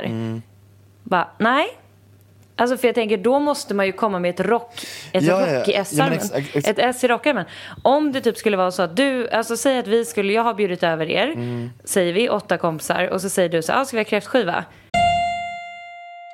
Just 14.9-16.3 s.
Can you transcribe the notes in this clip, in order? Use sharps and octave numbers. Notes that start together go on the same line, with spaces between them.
F5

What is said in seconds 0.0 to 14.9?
Mm. Bara, nej. Alltså för jag tänker, då måste man ju komma med ett rock, ett Ja, ja, rock i ja, men S-armen. ett S i rockarmen. Om det typ skulle vara så att du, alltså säg att vi skulle, jag har bjudit över er, Mm. säger vi, åtta kompisar, och så säger du så ah, ska vi ha kräftskiva?